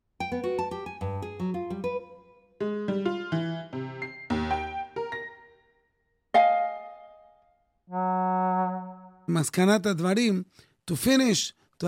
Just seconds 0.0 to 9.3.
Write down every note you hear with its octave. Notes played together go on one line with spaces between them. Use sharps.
G5
B3
F#4
A5
G4
G#5
G2
G#4
F#3
F4
G3
B4
G#3
G3
F4
E3
C3
C7
D#2
G5
A#4
A#6
D#5 F5 G#5
F#3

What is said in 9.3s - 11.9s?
Maskanat dvarim to finish, to